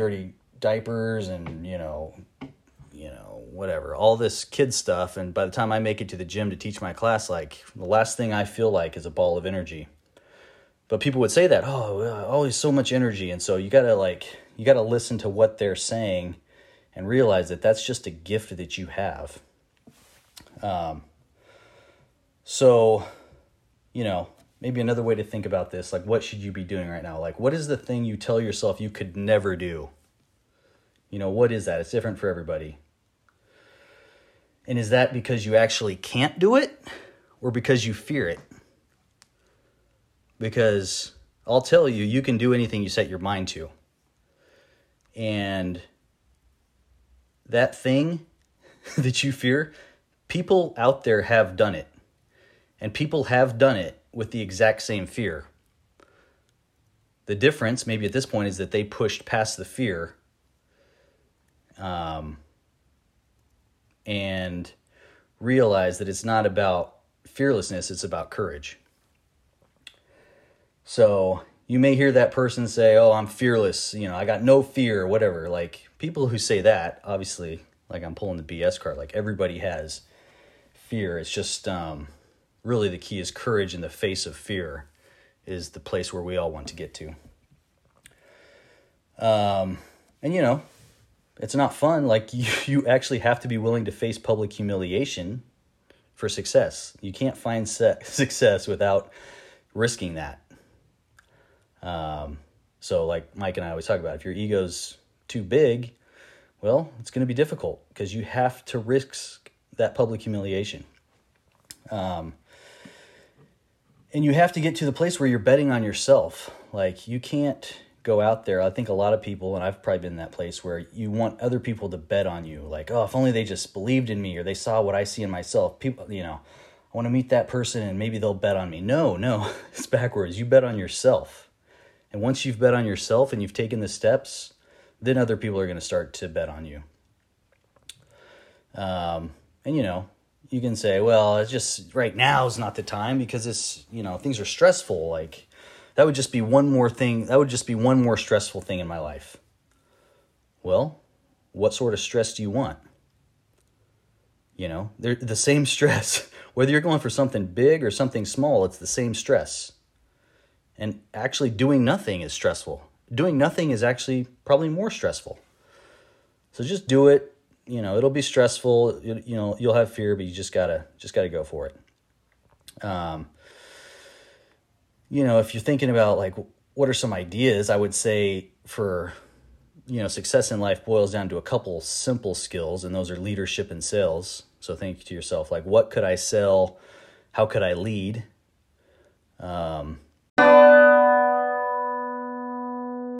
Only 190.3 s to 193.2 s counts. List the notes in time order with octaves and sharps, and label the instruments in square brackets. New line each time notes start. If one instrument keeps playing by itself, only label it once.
[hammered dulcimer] B3 [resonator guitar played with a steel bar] D4